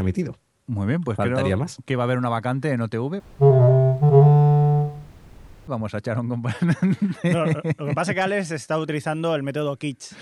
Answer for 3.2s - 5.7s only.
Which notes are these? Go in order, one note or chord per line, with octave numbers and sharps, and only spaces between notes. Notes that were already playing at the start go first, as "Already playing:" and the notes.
C#3
C3
B2
C3
D3
C#3
D3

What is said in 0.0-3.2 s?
emitido. Muy bien, pues Faltaría creo más. que va a haber una vacante en OTV.